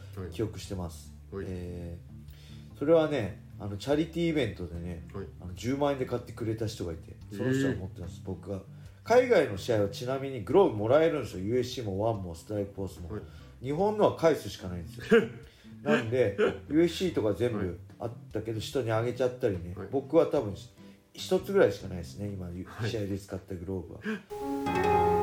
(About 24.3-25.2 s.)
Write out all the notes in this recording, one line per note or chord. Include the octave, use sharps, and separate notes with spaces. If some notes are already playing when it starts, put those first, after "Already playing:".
Already playing: G#4
C#4
F2 G#4
F#4
G#4
F3